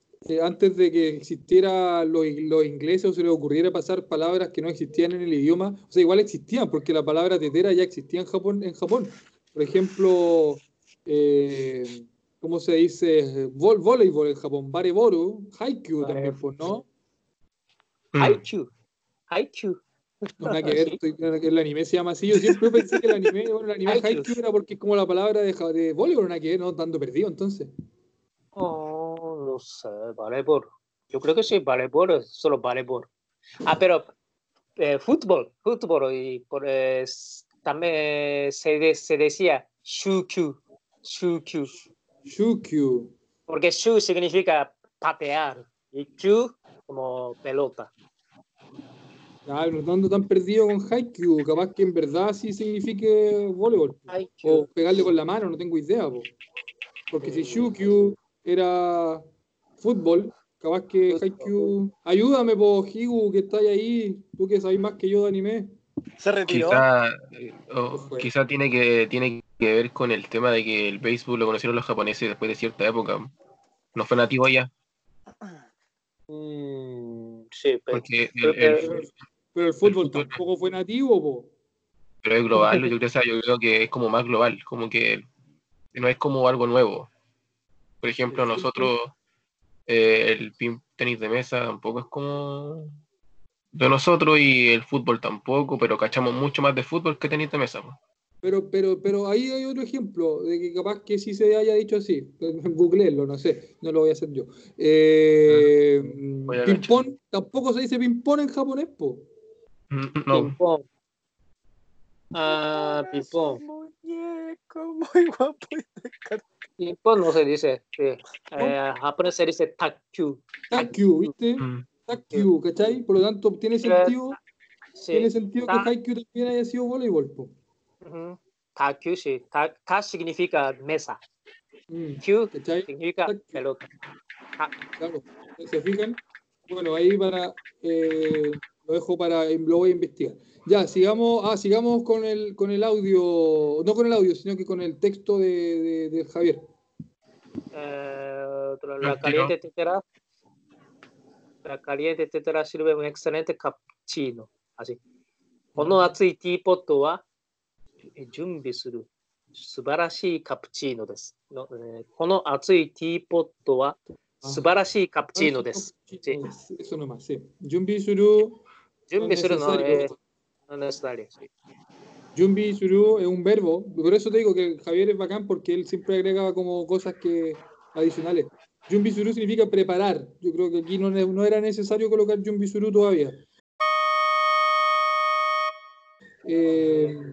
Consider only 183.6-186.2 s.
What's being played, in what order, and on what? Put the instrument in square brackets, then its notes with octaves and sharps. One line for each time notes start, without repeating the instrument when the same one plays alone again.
[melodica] D#5 C#6